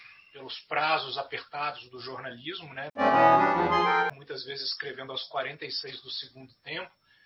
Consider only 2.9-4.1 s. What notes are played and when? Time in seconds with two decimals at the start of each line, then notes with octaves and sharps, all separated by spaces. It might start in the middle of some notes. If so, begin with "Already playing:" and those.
2.98 G2 A3 C4 C#4 D5
3.11 B2 E3 B3 C#4
3.38 G3 D4
3.52 E2 F3
3.71 F3 G#4 C6
3.85 A4 A#4 G5